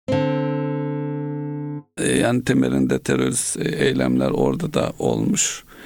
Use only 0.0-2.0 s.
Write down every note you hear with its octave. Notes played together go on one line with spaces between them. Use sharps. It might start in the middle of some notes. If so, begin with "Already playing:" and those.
D3 C4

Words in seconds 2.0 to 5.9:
E, yani temelinde terörist eylemler orada da olmuş.